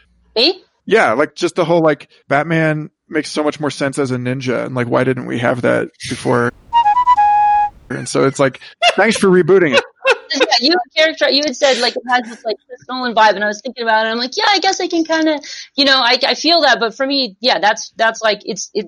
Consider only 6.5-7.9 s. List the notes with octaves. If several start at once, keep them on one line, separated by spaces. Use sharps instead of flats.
A#5
G#5
B5
B5
G#5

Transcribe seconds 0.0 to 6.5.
Me? Yeah, like just the whole like Batman makes so much more sense as a ninja, and like why didn't we have that before?